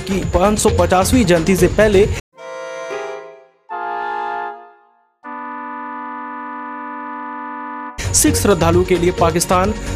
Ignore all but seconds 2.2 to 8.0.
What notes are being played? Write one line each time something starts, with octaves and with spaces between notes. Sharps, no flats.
E3 A#4 C5 E5
G4 G#4
A#3 F4 G#4 A5
B3 D4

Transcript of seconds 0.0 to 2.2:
की 550वीं जयंती से पहले